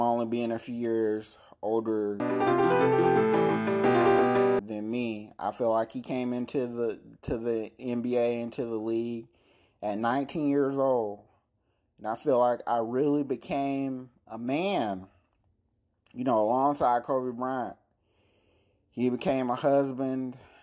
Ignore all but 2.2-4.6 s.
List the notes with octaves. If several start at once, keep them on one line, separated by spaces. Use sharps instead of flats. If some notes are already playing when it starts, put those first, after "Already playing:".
Already playing: B2 D4
G3
G4
C3 F4
G4
F3
B4
C3 A4
G4
F3
G4
A2 A4
E3 G3
A2
G3
B2 G4
F4
G3 G4
B2
G3